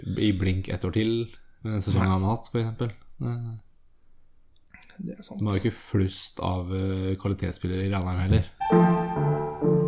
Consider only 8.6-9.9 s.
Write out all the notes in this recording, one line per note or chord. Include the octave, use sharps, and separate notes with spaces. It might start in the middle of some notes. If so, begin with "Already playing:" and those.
Already playing: G5 A5
F3 A3
D2
D3 F3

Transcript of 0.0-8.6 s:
i blink ett år til med den sesongen han har hatt, f.eks. Det er sant. De har jo ikke flust av eh, kvalitetsspillere i Ranheim heller.